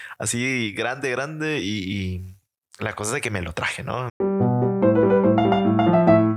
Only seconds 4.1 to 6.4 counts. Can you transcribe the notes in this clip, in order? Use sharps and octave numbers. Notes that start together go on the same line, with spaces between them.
G3
B2
G3
A2 C5
B4
G3
B4
A2 C5
F5
G3
F5
A2
F5
F3
E5
A2 E5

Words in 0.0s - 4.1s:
así grande, grande y la cosa es que me lo traje, ¿no?